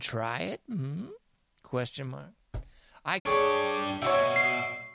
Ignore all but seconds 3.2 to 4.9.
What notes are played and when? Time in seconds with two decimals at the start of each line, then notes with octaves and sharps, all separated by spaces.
3.26 D4 G4 G#4 C#5
4.02 B2 G3 F#4 C#5 E5
4.36 C7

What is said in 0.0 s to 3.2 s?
try it? Mm-hmm. Question mark. I